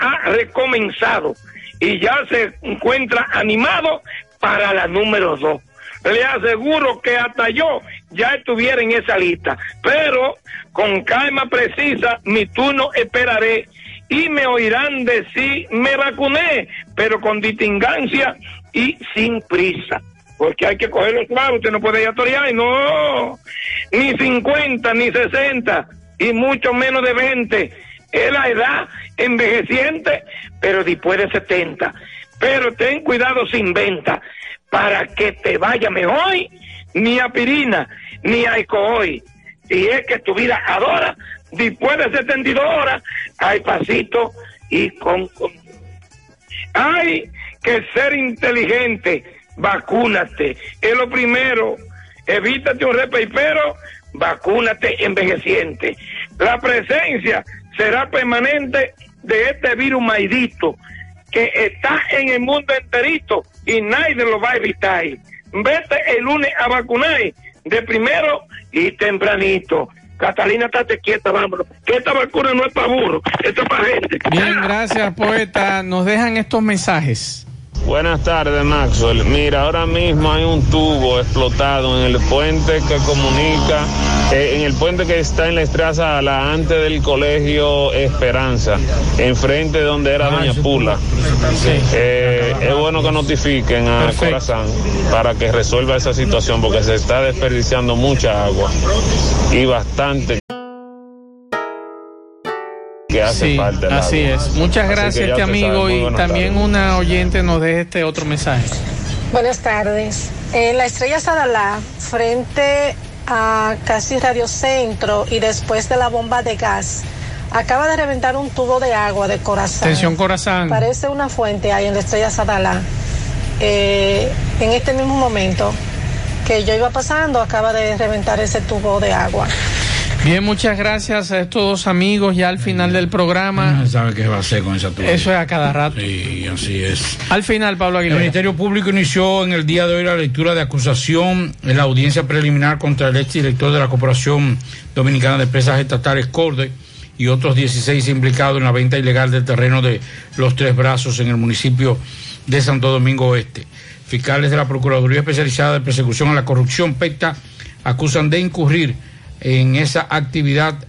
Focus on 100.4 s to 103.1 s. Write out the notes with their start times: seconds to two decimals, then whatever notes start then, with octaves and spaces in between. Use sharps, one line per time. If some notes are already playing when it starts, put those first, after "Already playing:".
100.50 B3
101.52 E4 G#4 A#4 D#5
102.45 F#4 G4 A4 D5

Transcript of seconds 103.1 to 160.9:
que hace Sí, falta. el así agua. es. Muchas gracias, este sabe, amigo. Y también tardes. una oyente nos deja este otro mensaje. Buenas tardes. En la estrella Sadalá, frente a casi Radio Centro y después de la bomba de gas, acaba de reventar un tubo de agua de corazón. Atención, Corazán. Parece una fuente ahí en la estrella Sadalá. Eh, en este mismo momento que yo iba pasando, acaba de reventar ese tubo de agua. Bien, muchas gracias a estos dos amigos ya al final del programa. No sabe qué va a hacer con esa tubería. Eso es a cada rato. Sí, así es. Al final, Pablo El Aguilera. Ministerio Público inició en el día de hoy la lectura de acusación en la audiencia preliminar contra el exdirector de la Corporación Dominicana de Empresas Estatales, CORDE, y otros 16 implicados en la venta ilegal del terreno de los Tres Brazos en el municipio de Santo Domingo Oeste. Fiscales de la Procuraduría Especializada de Persecución a la Corrupción, PECTA, acusan de incurrir en esa actividad